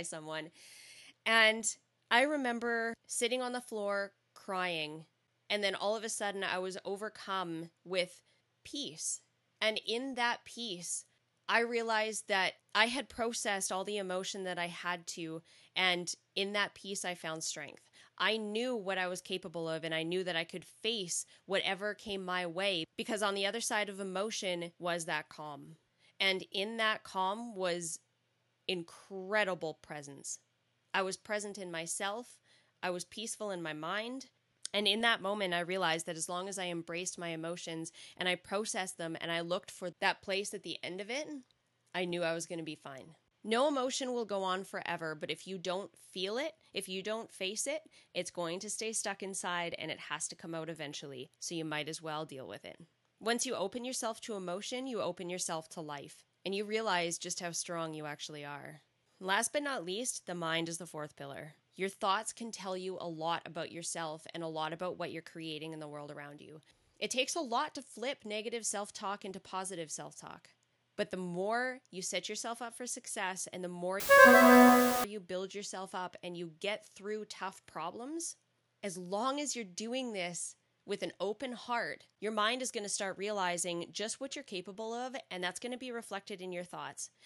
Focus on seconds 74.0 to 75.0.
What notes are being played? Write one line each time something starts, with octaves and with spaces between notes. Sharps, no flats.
C#5
C5
B3
E5
B3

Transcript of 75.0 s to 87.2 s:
you build yourself up and you get through tough problems, as long as you're doing this with an open heart, your mind is going to start realizing just what you're capable of, and that's going to be reflected in your thoughts.